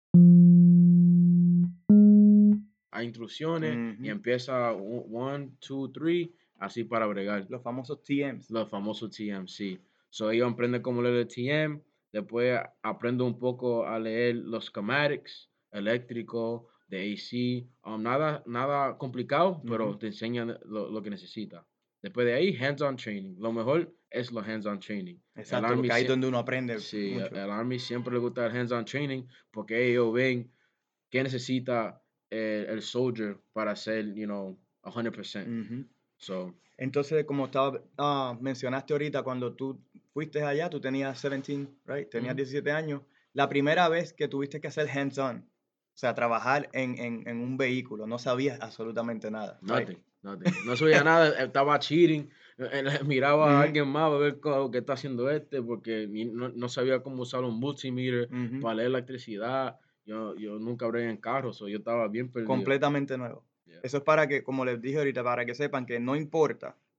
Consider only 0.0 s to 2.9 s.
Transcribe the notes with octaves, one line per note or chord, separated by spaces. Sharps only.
F3
G#3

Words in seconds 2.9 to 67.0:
Hay instrucciones y Ujú. empieza 1, 2, 3, así para bregar. Los famosos TMs. Los famosos TMC. So, ellos aprenden cómo leer el TM. Después aprendo un poco a leer los schematics, eléctrico, de AC. um, nada, nada complicado, pero te enseñan lo, lo que necesitas. Después de ahí, hands-on training. Lo mejor es los hands-on training. El Exacto, porque ahí es donde uno aprende Sí, mucho. al Army siempre le gusta el hands-on training porque ellos ven qué necesita el, el soldier para ser, you know, 100%. Ujú. So, Entonces, como estaba, ah, mencionaste ahorita, cuando tú fuiste allá, tú tenías 17, right? Tenías Ujú. 17 años. La primera vez que tuviste que hacer hands-on, o sea, trabajar en, en, en un vehículo, no sabías absolutamente nada. right? nothing, nothing. No sabía nada, estaba cheating. eh, eh, Miraba a Ujú. alguien más a ver qué está haciendo este porque no, no sabía cómo usar un multimeter para leer electricidad. Yo, yo nunca hablé en carros, so yo estaba bien perdido. Completamente nuevo. Yeah. Eso es para que, como les dije ahorita, para que sepan que no importa.